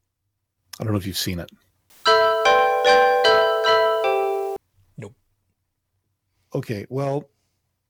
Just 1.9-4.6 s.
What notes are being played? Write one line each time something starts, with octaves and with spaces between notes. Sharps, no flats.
A4 E5 B5 E6 G6
B4 D5 G5 C6 G6
B4 D5 G5 C6 G6
A4 E5 B5 E6 G6
A4 E5 B5 E6 G6
G4 C5 G5